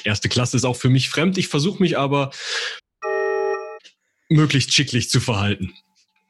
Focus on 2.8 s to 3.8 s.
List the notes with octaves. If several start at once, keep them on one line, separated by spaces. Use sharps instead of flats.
G4 A4 D#5 G#5 A#6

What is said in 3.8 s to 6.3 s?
möglichst schicklich zu verhalten.